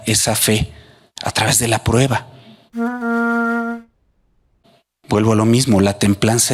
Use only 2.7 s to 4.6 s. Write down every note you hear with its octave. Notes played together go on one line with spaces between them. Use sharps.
A#3
B3
B3
A#3